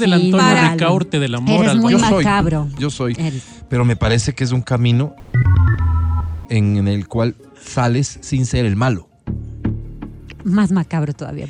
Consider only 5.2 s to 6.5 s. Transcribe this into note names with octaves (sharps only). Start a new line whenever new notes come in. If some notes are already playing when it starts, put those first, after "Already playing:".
B2
F#2
F2
A2
E2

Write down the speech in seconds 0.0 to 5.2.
del Antonio Ricaurte del amor. Eres muy yo macabro. Soy, yo soy. Pero me parece que es un camino